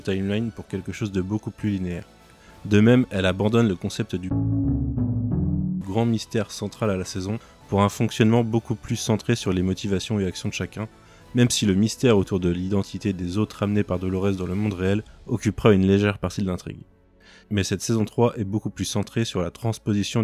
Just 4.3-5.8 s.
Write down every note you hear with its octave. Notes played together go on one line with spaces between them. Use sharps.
A1 A2 C#4
C#4
C#2 B2
B1 A2 B3
E1 E2 D3 F#3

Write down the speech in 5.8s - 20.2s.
grand mystère central à la saison pour un fonctionnement beaucoup plus centré sur les motivations et actions de chacun, même si le mystère autour de l'identité des autres ramenés par Dolores dans le monde réel occupera une légère partie de l'intrigue mais cette saison 3 est beaucoup plus centrée sur la transposition